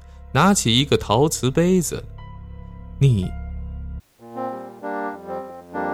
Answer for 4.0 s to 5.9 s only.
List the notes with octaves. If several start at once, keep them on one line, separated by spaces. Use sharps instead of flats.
A#2
C4
G3
G3 A#3 D4
F2
C4
F2
G3 A#3 D4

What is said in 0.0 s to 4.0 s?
拿起一个陶瓷杯子。你